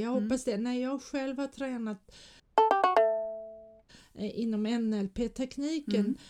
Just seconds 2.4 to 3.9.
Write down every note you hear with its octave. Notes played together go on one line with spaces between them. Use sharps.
A4
G4
F#4
A3